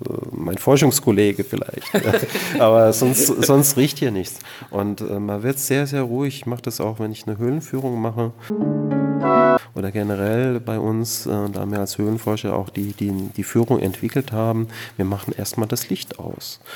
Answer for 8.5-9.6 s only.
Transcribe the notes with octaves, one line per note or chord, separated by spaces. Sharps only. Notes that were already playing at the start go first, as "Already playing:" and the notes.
Already playing: G#3 A3
D3
C#4
C#4 F#4 B4 E5
B3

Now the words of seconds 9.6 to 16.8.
oder generell bei uns, äh, da wir als Höhlenforscher auch die, die, die Führung entwickelt haben, wir machen erstmal das Licht aus.